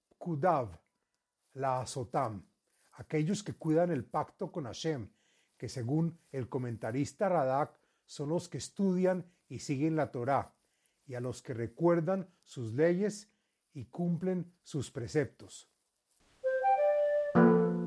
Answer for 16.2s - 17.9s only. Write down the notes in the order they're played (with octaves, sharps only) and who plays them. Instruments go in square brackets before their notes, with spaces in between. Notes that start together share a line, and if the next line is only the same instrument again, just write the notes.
[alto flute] C5
G5
D5
[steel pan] F3 A#3 B4 [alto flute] A4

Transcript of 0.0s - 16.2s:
Kudav, la Azotam, aquellos que cuidan el pacto con Hashem, que según el comentarista Radak son los que estudian y siguen la Torá, y a los que recuerdan sus leyes y cumplen sus preceptos.